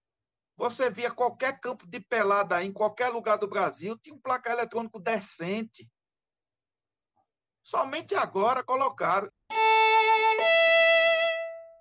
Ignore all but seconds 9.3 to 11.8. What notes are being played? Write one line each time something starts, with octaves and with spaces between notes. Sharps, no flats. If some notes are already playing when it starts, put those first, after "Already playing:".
A4
E5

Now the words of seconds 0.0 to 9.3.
Você via qualquer campo de pelada em qualquer lugar do Brasil, tinha um placar eletrônico decente. Somente agora colocaram.